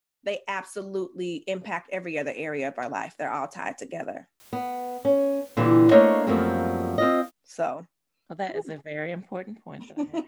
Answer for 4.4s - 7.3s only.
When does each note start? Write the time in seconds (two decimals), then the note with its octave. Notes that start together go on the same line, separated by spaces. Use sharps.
4.53 B3
5.05 C#4
5.57 A#2 D3 E3 G3
5.91 A3 A#3 D4 C5 C#5 D#5
6.27 F#2 F3 G3 A3 A#3 C4
6.98 C4 F4 D#5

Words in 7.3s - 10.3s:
So, well, that is a very important point that I